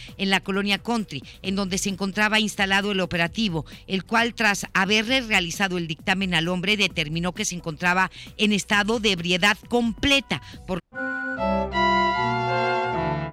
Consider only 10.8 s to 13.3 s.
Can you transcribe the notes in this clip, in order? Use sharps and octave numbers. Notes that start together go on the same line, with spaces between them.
C4 F6 F#6
C2 G3 C#5 D5 E5 A5
F4 E5 F5 B5
B2 A#3 F#4 A5
C5
D2 D3 E3